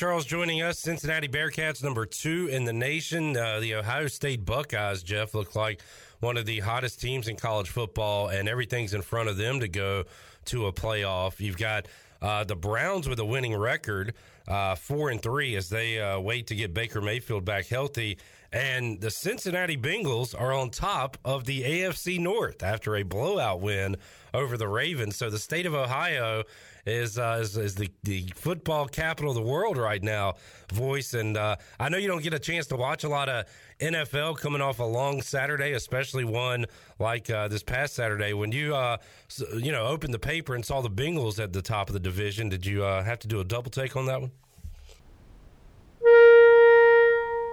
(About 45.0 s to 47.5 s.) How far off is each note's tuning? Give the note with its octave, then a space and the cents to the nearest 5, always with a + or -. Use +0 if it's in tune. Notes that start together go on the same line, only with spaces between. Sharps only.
A#4 +5